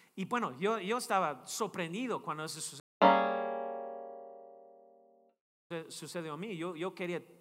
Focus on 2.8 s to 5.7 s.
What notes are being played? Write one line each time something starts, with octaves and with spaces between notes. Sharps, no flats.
G3 A#3 C#4 G#4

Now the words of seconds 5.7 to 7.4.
sucedió a mí. Yo, yo quería